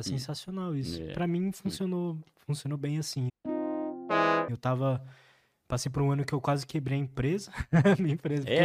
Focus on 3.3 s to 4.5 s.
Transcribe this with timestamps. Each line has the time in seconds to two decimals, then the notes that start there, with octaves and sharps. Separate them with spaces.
3.45 C4 D#4 F4
4.10 E3 G#3 B4 C5 D5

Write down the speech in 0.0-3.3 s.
sensacional isso. É. Para mim funcionou, funcionou bem assim.